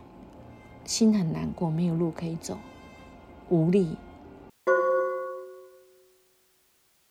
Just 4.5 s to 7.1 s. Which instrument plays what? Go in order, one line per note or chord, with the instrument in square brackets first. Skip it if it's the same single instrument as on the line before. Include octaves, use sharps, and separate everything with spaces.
[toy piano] F#4 C5 C#6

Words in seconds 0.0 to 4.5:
心很难过，没有路可以走，无力。